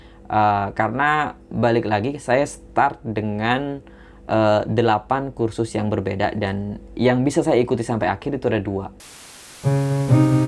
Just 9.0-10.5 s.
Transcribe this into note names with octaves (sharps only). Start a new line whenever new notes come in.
C#3
C3 D#4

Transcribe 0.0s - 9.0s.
Uh, karena balik lagi saya start dengan uh, delapan kursus yang berbeda dan yang bisa saya ikuti sampai akhir itu ada dua.